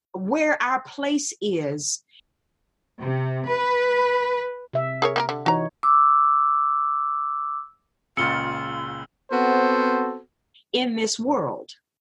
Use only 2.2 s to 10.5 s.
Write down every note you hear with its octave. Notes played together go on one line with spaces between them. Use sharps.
C3
B4
C3 E5
G#4 A#4 C#5
A#3 G4 A#4
D3
E3 D#4 F#4 C#5 A#5
D6 E6
C#2 A#2 C#3 F4 E6 C#7 G7
B3 C4 F#4 A4 C5